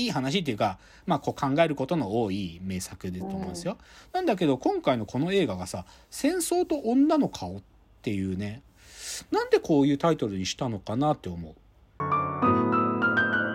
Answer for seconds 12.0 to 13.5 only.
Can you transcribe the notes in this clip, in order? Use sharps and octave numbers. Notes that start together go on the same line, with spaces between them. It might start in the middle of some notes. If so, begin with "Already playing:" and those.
Already playing: F#2 D3 C#6
D6
A2 F#3 B3 D#6
E6
F6
G6
F#6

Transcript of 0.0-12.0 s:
いい話っていうか、まあこう考えることの多い名作でと思うんですよ。なんだけど、今回のこの映画がさ、戦争と女の顔っていうね、なんでこういうタイトルにしたのかなって思う。